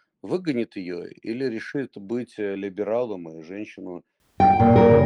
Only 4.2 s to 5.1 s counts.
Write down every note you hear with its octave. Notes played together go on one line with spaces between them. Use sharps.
G5
A#2
A#4
C#3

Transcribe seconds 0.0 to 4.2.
выгонит ее или решит быть э, либералом и женщину